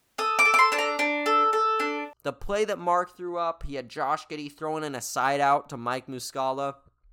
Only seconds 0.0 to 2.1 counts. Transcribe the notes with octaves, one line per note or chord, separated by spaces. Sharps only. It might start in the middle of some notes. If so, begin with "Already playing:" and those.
A4 D#6
D6
A4
D6
C6
D4 A5
A#5
D4
A4
A4
D4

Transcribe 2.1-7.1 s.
The play that Mark threw up, he had Josh Giddey throwing in a side out to Mike Muscala.